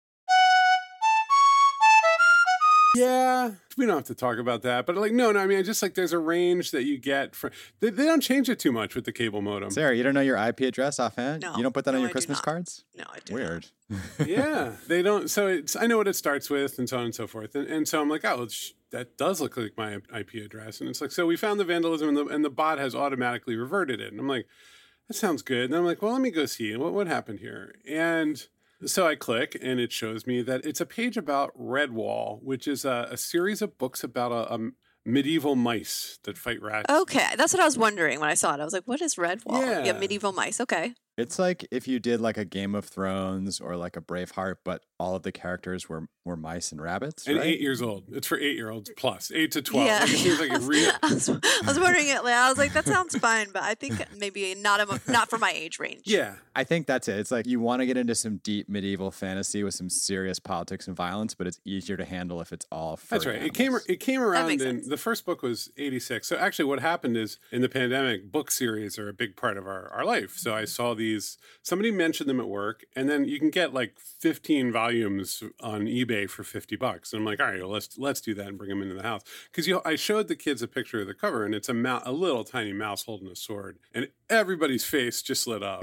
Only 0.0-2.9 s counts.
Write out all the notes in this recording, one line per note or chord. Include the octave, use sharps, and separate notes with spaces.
F#5
A5
C#6
A5
E5
F6
F#5
D#6